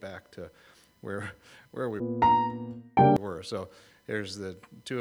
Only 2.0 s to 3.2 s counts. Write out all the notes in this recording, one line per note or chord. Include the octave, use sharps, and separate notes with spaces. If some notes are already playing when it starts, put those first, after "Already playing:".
Already playing: A#2 B3
A#5
C#3 G3 A#3 D4 G5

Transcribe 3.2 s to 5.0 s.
were. So there's the two